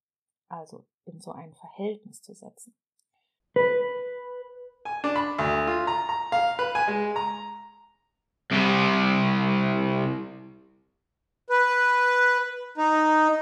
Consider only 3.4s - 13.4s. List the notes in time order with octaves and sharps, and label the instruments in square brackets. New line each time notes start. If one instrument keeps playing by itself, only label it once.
[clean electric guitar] B4
[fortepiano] G#5
D4
B5
D2
F4
A#5
A#5
F5
B4
G#5
G#3
A#5
[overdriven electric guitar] C2 C3
[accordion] B4
D#4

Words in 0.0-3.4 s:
Also in so ein Verhältnis zu setzen.